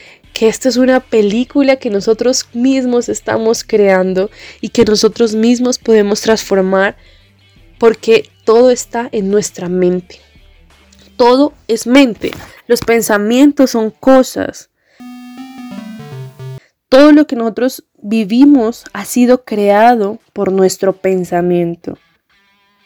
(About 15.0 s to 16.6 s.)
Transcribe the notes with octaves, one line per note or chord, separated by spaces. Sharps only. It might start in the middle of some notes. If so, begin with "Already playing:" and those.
Already playing: B3
C4
B3
G3
A3
D3
C3
C3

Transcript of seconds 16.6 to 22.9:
Todo lo que nosotros vivimos ha sido creado por nuestro pensamiento.